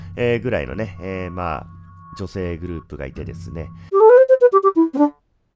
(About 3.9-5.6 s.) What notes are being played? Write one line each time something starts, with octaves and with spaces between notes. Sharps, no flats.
G4
A4
B4
C5
C5
B4
G4
G4
E4
C4
D4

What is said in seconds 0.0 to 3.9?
えー、ぐらいのね、えー、まあ、女性グループがいてですね、